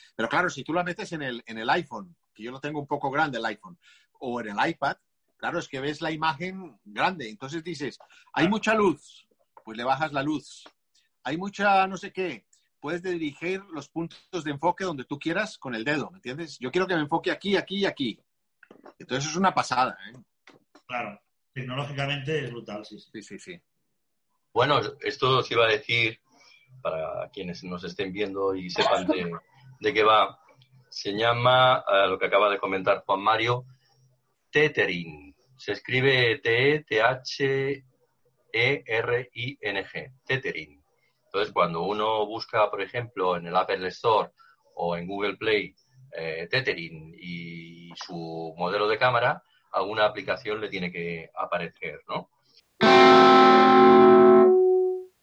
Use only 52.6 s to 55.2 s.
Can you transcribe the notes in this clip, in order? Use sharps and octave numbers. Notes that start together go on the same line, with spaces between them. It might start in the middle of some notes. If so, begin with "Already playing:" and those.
A3 C4 F#4